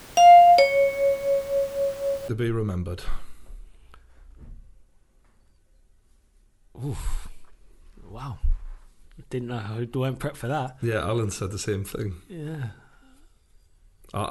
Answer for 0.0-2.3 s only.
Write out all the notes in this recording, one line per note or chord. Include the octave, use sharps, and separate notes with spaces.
F5
C#5